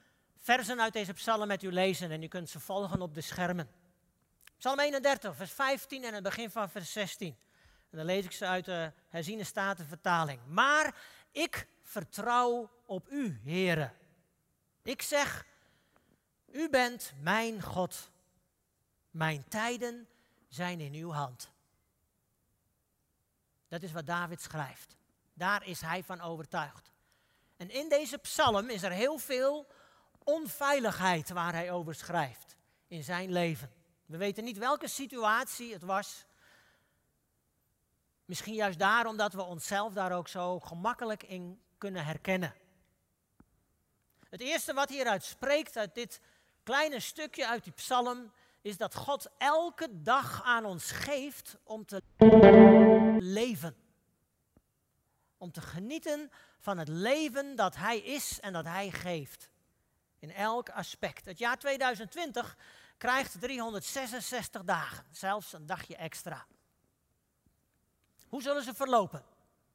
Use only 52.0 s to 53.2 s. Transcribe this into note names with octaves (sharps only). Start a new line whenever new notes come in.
A3
A3
G3
A3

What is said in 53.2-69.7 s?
leven. Om te genieten van het leven dat Hij is en dat Hij geeft. In elk aspect. Het jaar 2020 krijgt 366 dagen, zelfs een dagje extra. Hoe zullen ze verlopen?